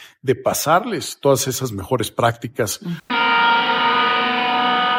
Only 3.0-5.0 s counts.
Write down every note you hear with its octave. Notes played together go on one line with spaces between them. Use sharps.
B3 A#4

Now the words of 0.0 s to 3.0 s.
de pasarles todas esas mejores prácticas,